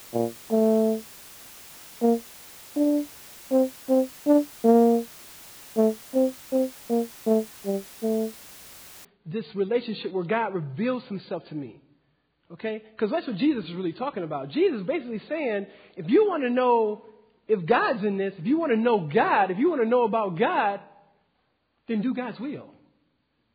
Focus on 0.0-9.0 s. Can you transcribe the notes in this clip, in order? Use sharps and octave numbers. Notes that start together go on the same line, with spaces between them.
A#2
A3
A#3
D4
C4
C4
D4
A#3
A3
C4
C4
A#3
A3
G3
A3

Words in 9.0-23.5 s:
this relationship where God reveals himself to me? Okay? Because that's what Jesus is really talking about. Jesus basically saying, if you want to know if God's in this, if you want to know God, if you want to know about God, then do God's will.